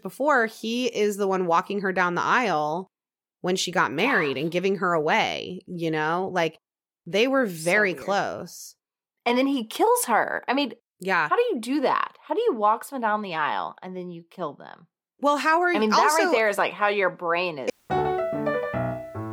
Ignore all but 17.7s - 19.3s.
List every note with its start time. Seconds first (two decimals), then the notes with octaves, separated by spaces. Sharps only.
17.90 D2 F#4
17.97 A4
18.05 F#4
18.18 E5
18.32 D3 A3
18.46 D5
18.54 B4
18.62 D5
18.73 B1 E5
19.15 A2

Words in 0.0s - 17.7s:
before, he is the one walking her down the aisle when she got married and giving her away, you know? Like they were very weird. close. And then he kills her. I mean, Yeah. how do you do that? How do you walk someone down the aisle and then you kill them? Well, how are you? I mean, that also, right there is like how your brain is.